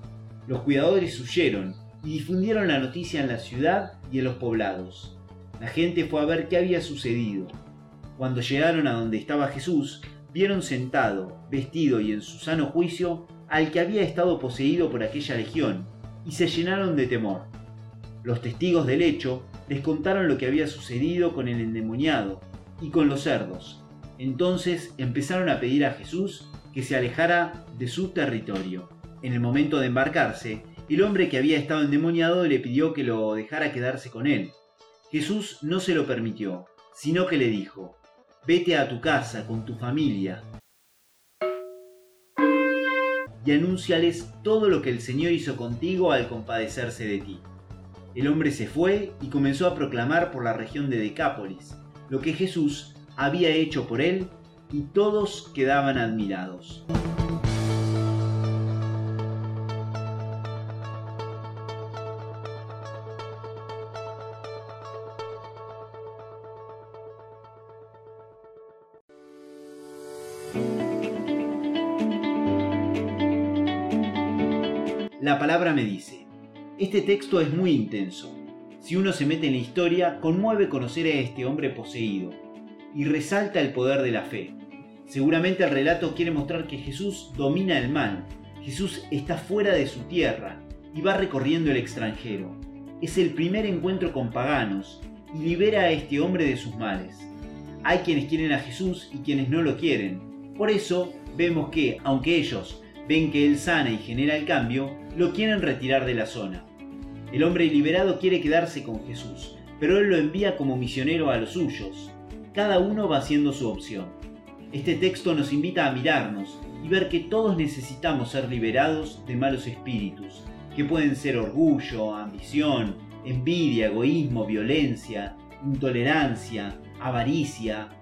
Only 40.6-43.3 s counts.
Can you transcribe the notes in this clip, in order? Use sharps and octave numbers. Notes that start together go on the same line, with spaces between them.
F#4 D#5
D4 D#4 A#4 C5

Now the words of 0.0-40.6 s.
Los cuidadores huyeron y difundieron la noticia en la ciudad y en los poblados. La gente fue a ver qué había sucedido. Cuando llegaron a donde estaba Jesús, vieron sentado, vestido y en su sano juicio al que había estado poseído por aquella legión, y se llenaron de temor. Los testigos del hecho les contaron lo que había sucedido con el endemoniado y con los cerdos, entonces empezaron a pedir a Jesús que se alejara de su territorio. En el momento de embarcarse, el hombre que había estado endemoniado le pidió que lo dejara quedarse con él. Jesús no se lo permitió, sino que le dijo, Vete a tu casa con tu familia